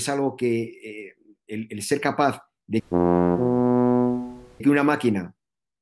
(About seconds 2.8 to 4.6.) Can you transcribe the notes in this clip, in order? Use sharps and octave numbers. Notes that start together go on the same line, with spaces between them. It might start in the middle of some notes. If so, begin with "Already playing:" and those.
F2
B2